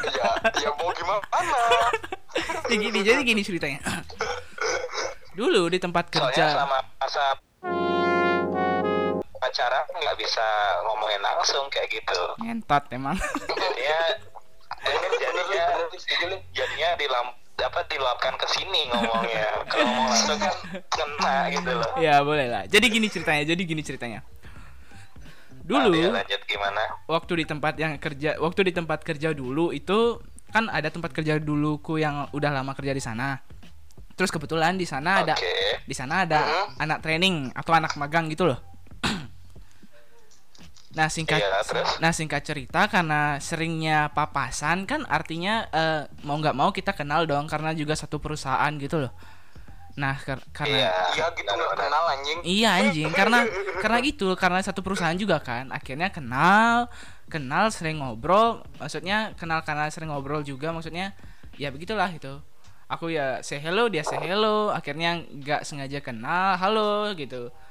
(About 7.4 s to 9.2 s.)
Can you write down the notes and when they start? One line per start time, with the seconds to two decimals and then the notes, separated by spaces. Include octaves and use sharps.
7.64 F#2 F3 G#3 C4 F4
8.53 F#4
8.83 G#4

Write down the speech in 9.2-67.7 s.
pacaran nggak bisa ngomongin langsung kayak gitu. ngentot emang. Jadinya jadinya jadinya dilam apa diluapkan ke sini ngomongnya. Kalau ngomong langsung kan kena gitu loh. ya boleh lah. Jadi gini ceritanya, jadi gini ceritanya. Dulu Nah, lanjut gimana? waktu di tempat yang kerja waktu di tempat kerja dulu itu kan ada tempat kerja duluku yang udah lama kerja di sana terus kebetulan di sana ada Oke. di sana ada Mhm. anak training atau anak magang gitu loh nah singkat Iya, terus? nah singkat cerita karena seringnya papasan kan artinya eh, mau nggak mau kita kenal dong karena juga satu perusahaan gitu loh nah kar- karena Iya. iya gitu nggak benar-benar. kenal anjing Iya anjing karena karena gitu karena satu perusahaan juga kan akhirnya kenal kenal sering ngobrol maksudnya kenal karena sering ngobrol juga maksudnya ya begitulah gitu aku ya say hello dia say hello akhirnya nggak sengaja kenal halo gitu